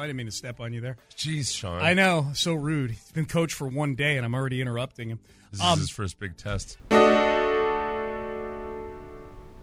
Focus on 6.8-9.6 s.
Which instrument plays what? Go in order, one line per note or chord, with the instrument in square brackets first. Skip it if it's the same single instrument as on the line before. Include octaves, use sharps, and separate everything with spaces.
[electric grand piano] A3 D4 F#4 A4 D#5